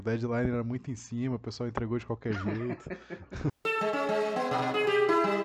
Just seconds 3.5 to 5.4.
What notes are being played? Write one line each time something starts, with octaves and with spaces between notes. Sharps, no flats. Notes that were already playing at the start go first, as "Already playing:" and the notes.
A4
G#3
C#4
G#3
B3
B2
G#4
G4
E4
G3